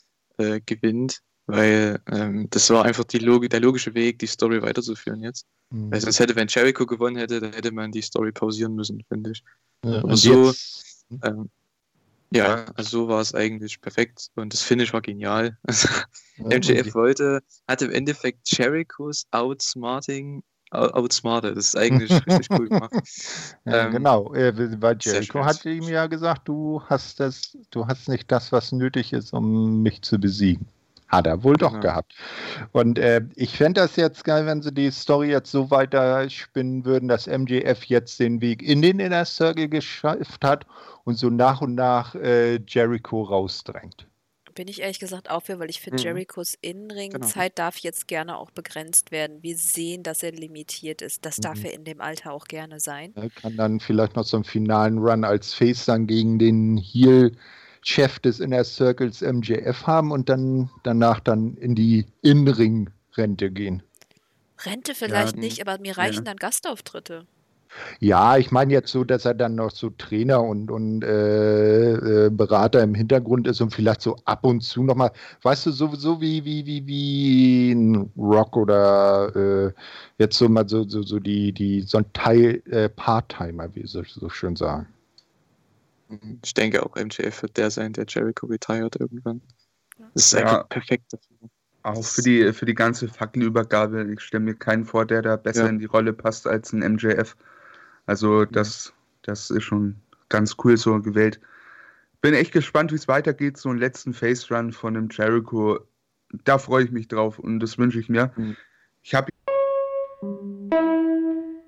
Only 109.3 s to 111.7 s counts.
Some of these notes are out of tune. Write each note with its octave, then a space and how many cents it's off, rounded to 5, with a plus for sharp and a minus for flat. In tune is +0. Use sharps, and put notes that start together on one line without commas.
C#5 -20
G3 +30
E4 -25